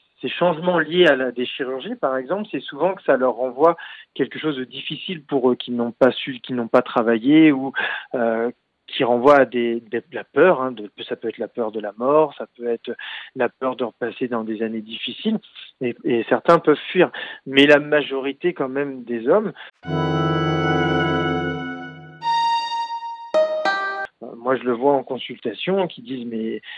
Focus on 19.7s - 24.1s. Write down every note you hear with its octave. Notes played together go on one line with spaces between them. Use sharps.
F2 D#3 E4 F#5
A#5
D#5
G4